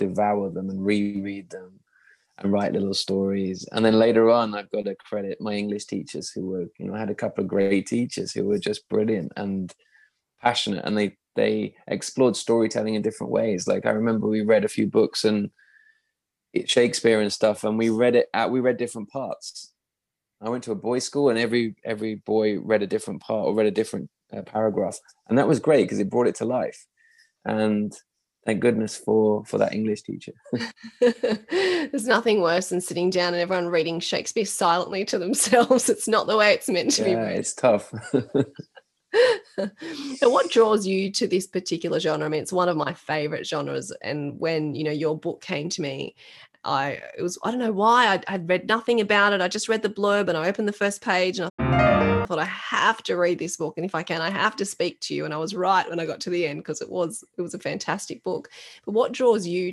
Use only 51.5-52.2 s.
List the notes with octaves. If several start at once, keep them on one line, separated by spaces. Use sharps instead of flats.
D2 C3 F3
F5
D#5
G2 F3 D5
A#4